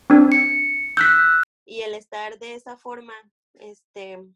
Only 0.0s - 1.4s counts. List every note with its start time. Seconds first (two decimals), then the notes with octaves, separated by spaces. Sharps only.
0.10 C4 D4
0.32 C#7
0.97 E6 F#6 G6 B6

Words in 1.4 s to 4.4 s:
y el estar de esa forma, este,